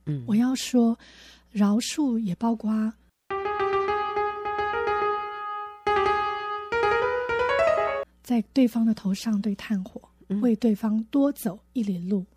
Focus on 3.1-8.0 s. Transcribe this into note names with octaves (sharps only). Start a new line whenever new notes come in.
G4
G#4
G4
G4
G#4
G#4
G#4
G#4
A#4
G#4
G#4
G#4
G4
G#4
A#4
G#4
A#4
B4
A#4
B4
C#5
E5
D#5
G#4
C#5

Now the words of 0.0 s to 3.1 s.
嗯，我要说。饶恕也包括